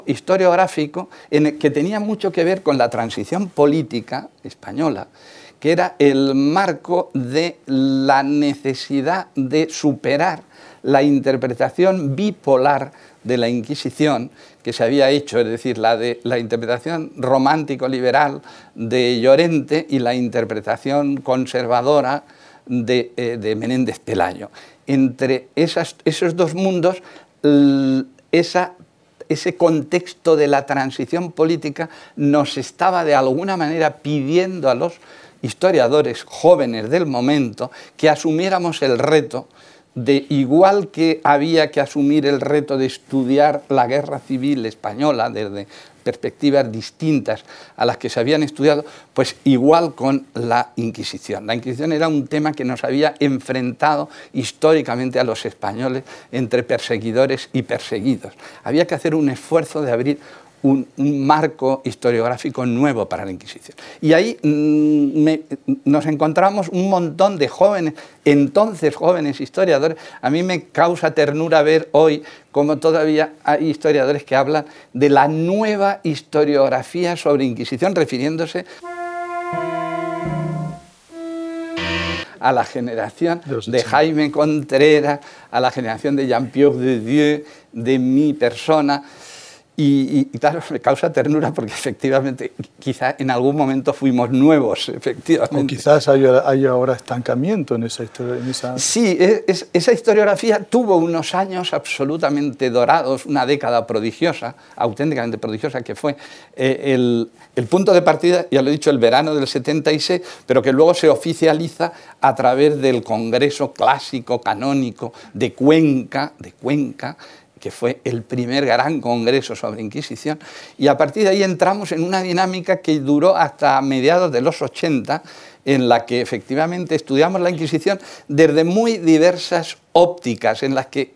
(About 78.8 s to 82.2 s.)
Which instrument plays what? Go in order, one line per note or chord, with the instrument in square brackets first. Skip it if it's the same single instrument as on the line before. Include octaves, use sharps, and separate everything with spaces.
[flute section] F4
[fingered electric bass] E3 [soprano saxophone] E4
[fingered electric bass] C#2 D#3 F#3
[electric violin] E4
[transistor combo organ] F2 B4 D5 [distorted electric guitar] D#3 C4